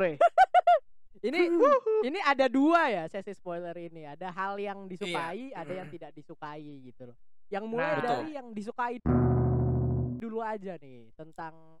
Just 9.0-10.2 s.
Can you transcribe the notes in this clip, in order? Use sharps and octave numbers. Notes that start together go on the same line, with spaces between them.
D#2 B2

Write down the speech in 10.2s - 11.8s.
dulu aja nih tentang